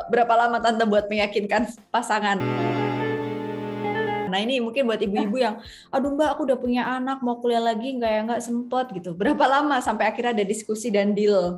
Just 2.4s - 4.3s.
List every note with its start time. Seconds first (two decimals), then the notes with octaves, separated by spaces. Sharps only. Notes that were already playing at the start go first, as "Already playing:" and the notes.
Already playing: B2 G#3 D4
2.58 F4
2.78 G#4
3.00 A4
3.21 B2 G#3 D4
3.84 G#4
3.95 A4
4.07 G#4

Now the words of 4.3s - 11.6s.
Nah ini mungkin buat ibu-ibu yang, aduh mbak aku udah punya anak mau kuliah lagi nggak ya nggak sempet gitu. Berapa lama sampai akhirnya ada diskusi dan deal?